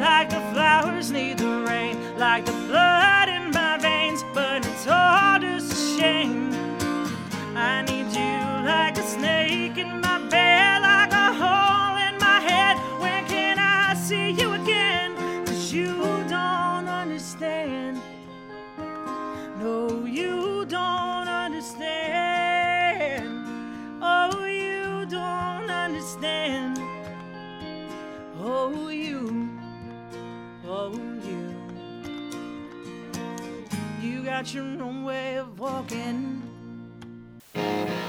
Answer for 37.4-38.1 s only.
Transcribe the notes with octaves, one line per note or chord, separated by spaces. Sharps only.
G#2 F3 A#3 F4 A#4
F3 A#3 F4 A#4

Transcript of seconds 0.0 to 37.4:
like the flowers need the rain, like the blood in my veins, but it's all just a shame. I need you like a snake in my bed, like a hole in my head. When can I see you again? Cause you don't understand. No, you don't understand. Oh, you don't understand. Oh, you. Oh, you. You got your own way of walking.